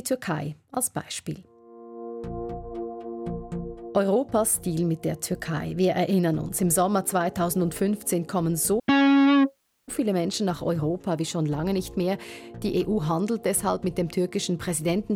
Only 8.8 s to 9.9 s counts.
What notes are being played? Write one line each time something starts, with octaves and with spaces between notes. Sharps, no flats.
C#4